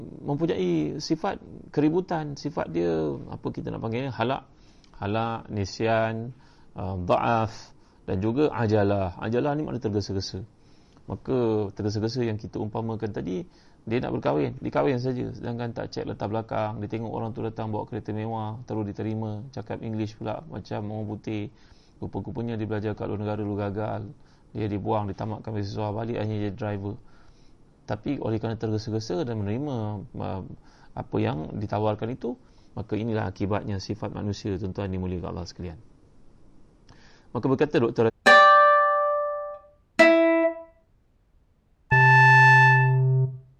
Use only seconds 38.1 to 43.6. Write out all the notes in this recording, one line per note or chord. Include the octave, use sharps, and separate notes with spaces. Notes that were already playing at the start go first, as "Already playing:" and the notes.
D5 G5
E4
C3 A5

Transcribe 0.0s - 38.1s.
mempunyai sifat keributan sifat dia apa kita nak panggilnya halak. Halak nisyan uh, da'af dan juga ajalah. Ajalah ni makna tergesa-gesa. Maka tergesa-gesa yang kita umpamakan tadi dia nak berkahwin. Dikahwin saja. Sedangkan tak cek letak belakang dia tengok orang tu datang bawa kereta mewah terus diterima. Cakap English pula macam orang putih. Rupa-rupanya dia belajar kat luar negara lu gagal. Dia dibuang ditamatkan beasiswa balik hanya jadi driver. Tapi oleh kerana tergesa-gesa dan menerima apa yang ditawarkan itu maka inilah akibatnya sifat manusia tuan-tuan dimuliakan Allah sekalian Maka berkata Dr.